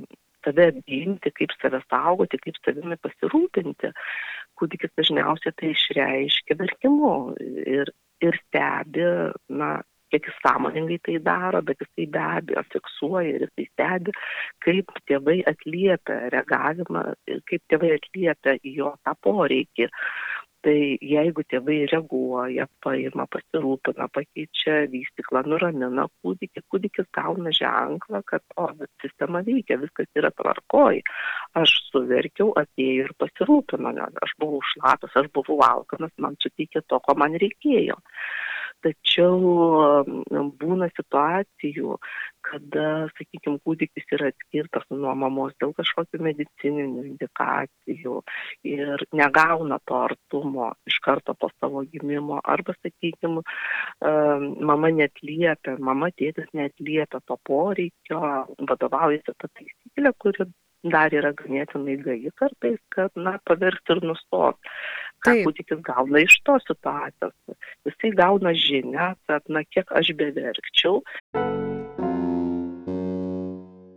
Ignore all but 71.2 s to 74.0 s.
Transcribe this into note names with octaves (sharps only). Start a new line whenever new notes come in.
F#1 A4 B4 F#5
F2 F#3 F4
F#2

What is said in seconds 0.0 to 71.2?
save apginti, kaip save saugoti, kaip savimi pasirūpinti. Kūdikis dažniausiai tai išreiškia verkimu ir, ir stebi, na, kiek jis sąmoningai tai daro, bet jisai be abejo fiksuoja ir jisai stebi, kaip tėvai atliepia reagavimą, kaip tėvai atliepia jo tą poreikį. Tai jeigu tėvai reaguoja, paima, pasirūpina, pakeičia vystiklą, nuramina kūdikį, kūdikis gauna ženklą, kad, o, sistema veikia, viskas yra tvarkoj. Aš suverkiau, atėjau ir pasirūpino, aš buvau šlapas, aš buvau alkanas, man suteikė to, ko man reikėjo tačiau būna situacijų, kada, sakykime, kūdikis yra atskirtas nuo mamos dėl kažkokių medicininių indikacijų ir negauna to artumo iš karto po savo gimimo, arba, sakykime, mama netliepia, mama tėtis netliepia to poreikio, vadovaujasi tą taisyklę, kuri dar yra ganėtinai gaji kartais, kad, na, pavirsti ir nustoti. Ką kūdikis gauna iš tos situacijos. Jisai gauna žinę, kad, na, kiek aš beverkčiau,